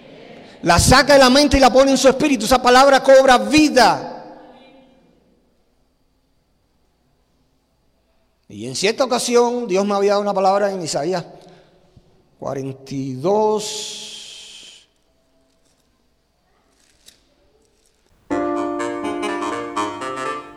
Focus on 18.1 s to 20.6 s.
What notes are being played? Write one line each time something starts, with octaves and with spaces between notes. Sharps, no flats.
G2 D4 F4
G#2
A#2
G#3 D4 F4
G#3
G3
G#2
A#2
G#2
C3
C3
D3